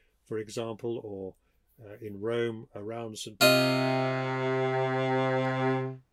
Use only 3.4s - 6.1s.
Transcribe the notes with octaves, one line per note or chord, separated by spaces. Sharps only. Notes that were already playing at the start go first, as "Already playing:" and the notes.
C3 F4 D#5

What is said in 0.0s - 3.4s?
for example, or uh, in Rome around St.